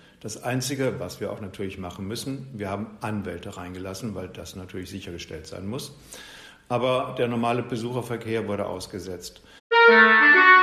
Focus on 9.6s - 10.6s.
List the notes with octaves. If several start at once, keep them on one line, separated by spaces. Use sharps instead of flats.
A#4
A3
D4
F#4